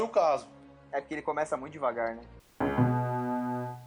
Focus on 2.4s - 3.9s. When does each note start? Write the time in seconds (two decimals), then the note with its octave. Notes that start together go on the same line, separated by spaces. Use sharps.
2.60 C#2
2.78 B2